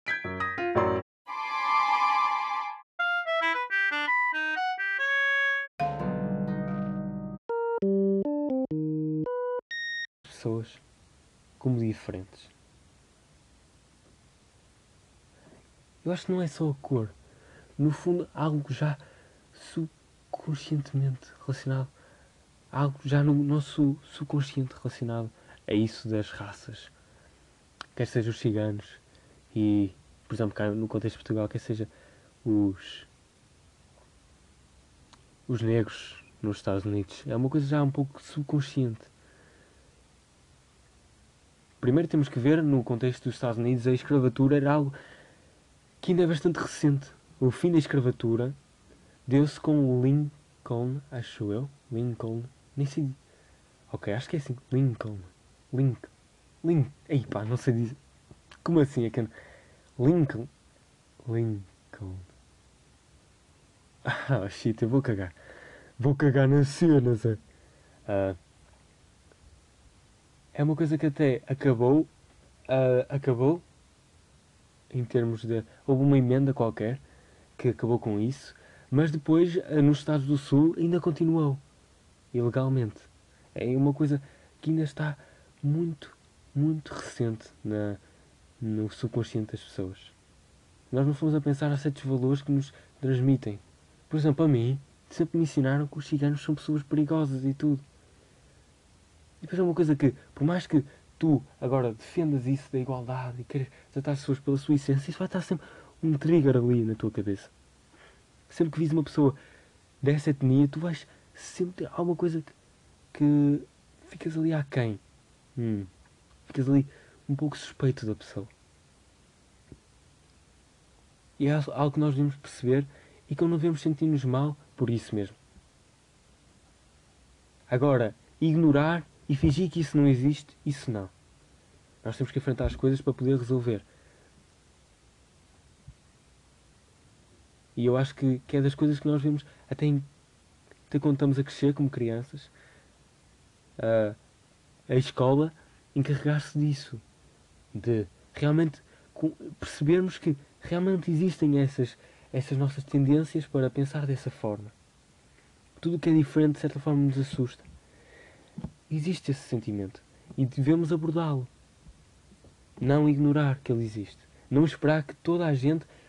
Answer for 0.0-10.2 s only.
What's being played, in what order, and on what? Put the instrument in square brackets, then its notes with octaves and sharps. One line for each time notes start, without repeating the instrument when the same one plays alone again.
[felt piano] G6 G#6 B6 D7
F#2
D#6 A#6
F4
A1 F#2 F#3 C#5 D5 C6
[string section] G#5 A5 B5 C6 D6
[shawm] F5
E5
E4
B4
G4
D4
B5
D#4
F#5
G4
C#5
[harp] C#2 D3 C4 [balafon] F5
[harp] B1 G3 F4
D#4
[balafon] G3
[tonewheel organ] A#4
G3
D4
C4
D#3
B4
A#6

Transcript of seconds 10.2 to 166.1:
pessoas como diferentes? Eu acho que não é só a cor. No fundo, algo já subconscientemente relacionado. Algo já no nosso subconsciente relacionado a isso das raças. Quer seja os ciganos e, por exemplo, cá no contexto de Portugal, quer seja os os negros nos Estados Unidos. É uma coisa já um pouco subconsciente. Primeiro temos que ver, no contexto dos Estados Unidos, a escravatura era algo que ainda é bastante recente. O fim da escravatura deu-se com Lincoln, acho eu. Lincoln. Nem sei. Ok, acho que é assim. Lincoln. Link. Link. Ei pá, não sei dizer. Como assim é que. Lincoln. Lincoln. Ah, shit, eu vou cagar. Vou cagar nas cenas. é. Ah, é uma coisa que até acabou. ah, acabou. Em termos de. Houve uma emenda qualquer que acabou com isso. Mas depois, nos Estados do Sul, ainda continuou. Ilegalmente. É uma coisa que ainda está muito, muito recente na, no subconsciente das pessoas. Nós não fomos a pensar a certos valores que nos transmitem. Por exemplo, a mim, sempre me ensinaram que os ciganos são pessoas perigosas e tudo. E depois é uma coisa que, por mais que tu agora defendas isso da igualdade e queres tratar as pessoas pela sua essência, isso vai estar sempre um trigger ali na tua cabeça. Sempre que vis uma pessoa dessa etnia, tu vais sempre ter alguma coisa que, que ficas ali aquém. Hum. Ficas ali um pouco suspeito da pessoa. E é algo que nós devemos perceber e que não devemos sentir-nos mal por isso mesmo. Agora, ignorar e fingir que isso não existe, isso não. Nós temos que enfrentar as coisas para poder resolver. E eu acho que, que é das coisas que nós vemos até, em, até quando estamos a crescer como crianças. A, a escola encarregar-se disso. De realmente percebermos que realmente existem essas, essas nossas tendências para pensar dessa forma. Tudo o que é diferente, de certa forma, nos assusta. Existe esse sentimento e devemos abordá-lo. Não ignorar que ele existe. Não esperar que toda a gente